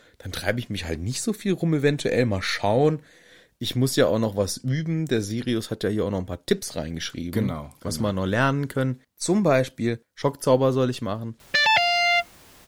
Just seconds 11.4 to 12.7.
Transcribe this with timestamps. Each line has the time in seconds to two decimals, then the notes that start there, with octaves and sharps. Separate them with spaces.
11.55 D5
11.66 A5
11.77 F5